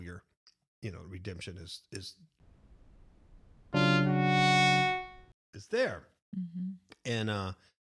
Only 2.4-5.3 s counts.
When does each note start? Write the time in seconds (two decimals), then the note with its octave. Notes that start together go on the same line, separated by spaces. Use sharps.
3.74 C#3 F#3 D4 F4
4.07 F#4